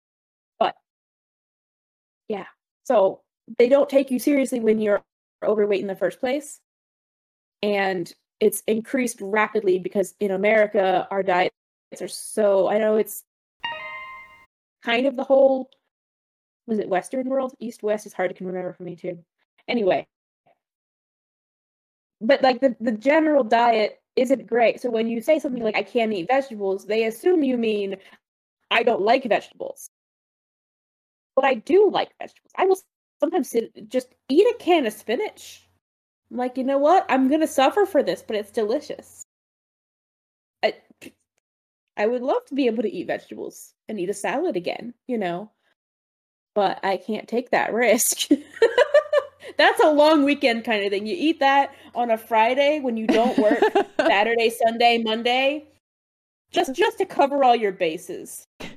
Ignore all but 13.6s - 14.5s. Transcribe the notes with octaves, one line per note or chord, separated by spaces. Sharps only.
A#5
D#5
C6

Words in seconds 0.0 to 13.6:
But yeah. So they don't take you seriously when you're overweight in the first place. And it's increased rapidly because in America, our diets are so, I know it's